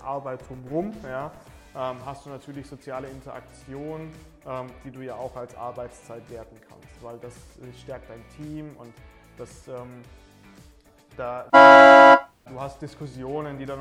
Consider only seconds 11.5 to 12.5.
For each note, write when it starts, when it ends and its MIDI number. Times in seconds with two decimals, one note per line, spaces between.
11.54 12.13 61
11.54 12.13 64
11.54 12.13 77
11.54 12.13 83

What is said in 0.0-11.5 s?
Arbeit drumherum, ja, ähm, hast du natürlich soziale Interaktion, ähm, die du ja auch als Arbeitszeit werten kannst, weil das stärkt dein Team und das, ähm, da,